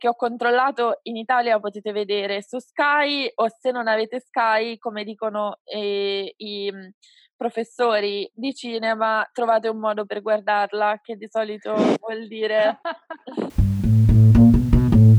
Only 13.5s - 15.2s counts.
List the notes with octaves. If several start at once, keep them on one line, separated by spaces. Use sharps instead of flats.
G2
A2
A2
A#2
B2
B2
A2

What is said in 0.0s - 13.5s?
che ho controllato in Italia potete vedere su Sky o se non avete Sky come dicono eh, i professori di cinema trovate un modo per guardarla che di solito vuol dire